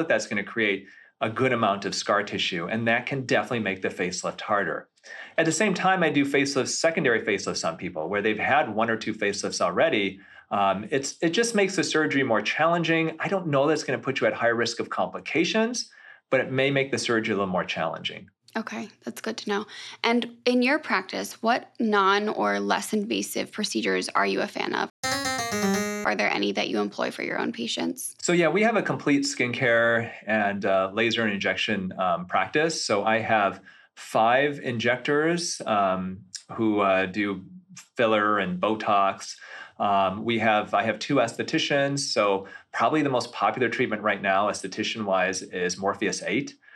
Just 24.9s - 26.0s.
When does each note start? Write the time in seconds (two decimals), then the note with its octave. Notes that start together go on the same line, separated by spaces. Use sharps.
25.04 C4
25.12 C#4
25.25 C4
25.39 A#3
25.52 G#3
25.62 G3
25.74 G#3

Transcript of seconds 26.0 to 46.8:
Are there any that you employ for your own patients? So, yeah, we have a complete skincare and uh, laser and injection um, practice. So, I have five injectors um, who uh, do filler and Botox. Um, we have I have two estheticians. So probably the most popular treatment right now, esthetician wise, is Morpheus Eight.